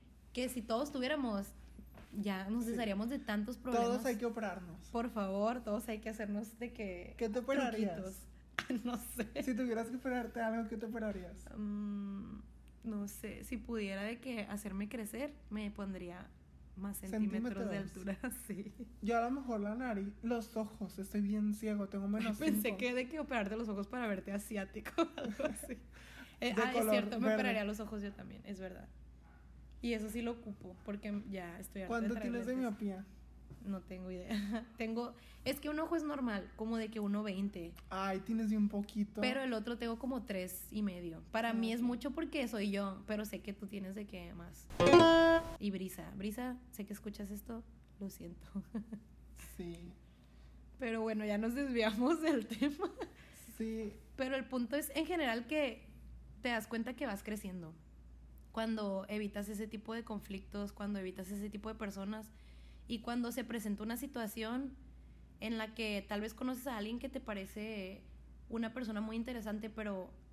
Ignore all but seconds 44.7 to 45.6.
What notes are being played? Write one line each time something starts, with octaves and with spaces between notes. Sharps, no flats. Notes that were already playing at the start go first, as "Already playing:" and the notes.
F3
C#4
F4
E4